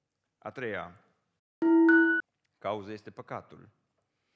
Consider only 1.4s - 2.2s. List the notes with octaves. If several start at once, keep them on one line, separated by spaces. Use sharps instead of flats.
E4
F#6